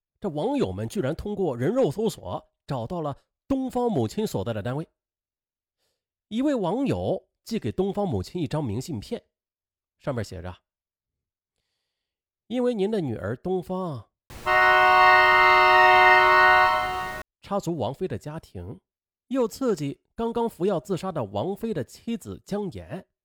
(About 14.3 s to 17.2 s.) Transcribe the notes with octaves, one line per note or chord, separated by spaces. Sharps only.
F#4 D#5 A#5 C6 E6